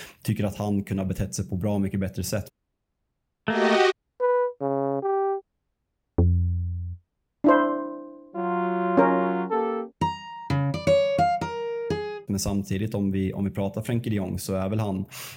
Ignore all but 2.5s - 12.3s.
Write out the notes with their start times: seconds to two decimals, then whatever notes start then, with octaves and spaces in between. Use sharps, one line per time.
3.48 A3 A#3 F#4 G4 D#5
4.21 B4
4.61 C#3
5.03 G4
6.18 F2
7.44 D4 E4 C5
8.35 F#3 F4
8.97 C#4 A#4
9.51 A#3 G4 A4
10.01 A#5
10.50 C#3
10.74 D5
10.87 C#5
11.18 F5
11.41 A#4
11.90 G#4